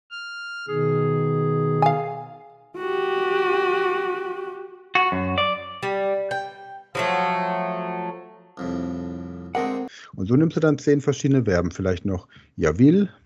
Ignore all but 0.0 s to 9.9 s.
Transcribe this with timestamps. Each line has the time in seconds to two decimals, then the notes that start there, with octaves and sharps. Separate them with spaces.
0.11 F6
0.68 B2 D#3 G#4
1.82 F5 G#5
2.77 F#4 G4
4.95 F#4
5.12 F#2
5.38 D5
5.83 G3
6.31 G5
6.95 F3 F#3 A3
8.57 C2 F2 A2
9.55 D3 G#3 A3 C4 A#4 F#5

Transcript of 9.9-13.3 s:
Und so nimmst du dann zehn verschiedene Verben. Vielleicht noch ja will,